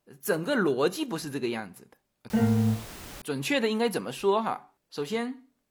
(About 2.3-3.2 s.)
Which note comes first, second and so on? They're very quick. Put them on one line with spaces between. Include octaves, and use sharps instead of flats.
A3 A#3 A2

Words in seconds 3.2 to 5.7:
准确的应该怎么说哈？首先，